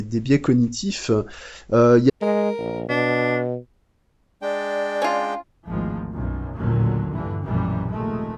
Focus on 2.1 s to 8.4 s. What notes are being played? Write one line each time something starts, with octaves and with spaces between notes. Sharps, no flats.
G#3 A#4
A#1
B2 D4
G#3 D4 D5 G5
C#4 F4
G#1 D2 A2 F3 G#3 A#3
B1 F#2
A1 D#2 A#2 D3 F#3
A#1 G2 D3 E3
F1 A#1 F#2 B2 E3 G3
F1 D#2 G#3 A3